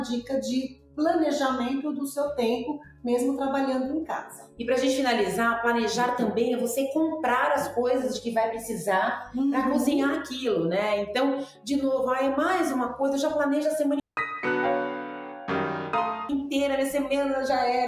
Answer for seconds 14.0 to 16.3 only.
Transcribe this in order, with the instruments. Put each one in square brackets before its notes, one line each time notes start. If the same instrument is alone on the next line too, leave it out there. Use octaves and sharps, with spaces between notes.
[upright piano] D#6 A#6 B6
[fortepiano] D3 F#3 B3 [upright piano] F#6 C#7
[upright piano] C#5 F5 G5
[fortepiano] F#2 D#3 G3
[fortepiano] A3 C6 [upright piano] F5 A#5 D#6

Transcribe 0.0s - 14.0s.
dica de planejamento do seu tempo, mesmo trabalhando em casa. E para a gente finalizar, planejar também é você comprar as coisas que vai precisar uhum. para cozinhar aquilo, né? Então, de novo, aí mais uma coisa, eu já planejo a semana